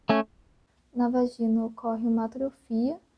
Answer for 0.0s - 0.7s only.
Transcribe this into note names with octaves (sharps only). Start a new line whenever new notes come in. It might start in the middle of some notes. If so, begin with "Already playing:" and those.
A3 C#4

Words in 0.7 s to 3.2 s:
na vagina ocorre uma atrofia